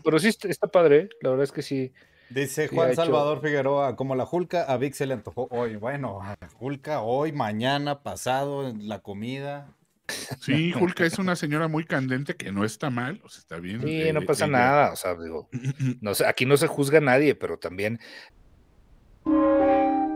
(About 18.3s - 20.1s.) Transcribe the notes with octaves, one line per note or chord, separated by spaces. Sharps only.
C#4 D#4 C6
G4 G5